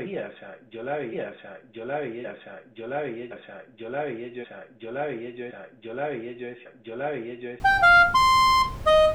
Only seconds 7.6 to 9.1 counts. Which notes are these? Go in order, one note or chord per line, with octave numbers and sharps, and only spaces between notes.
G5
F5
C6
D#5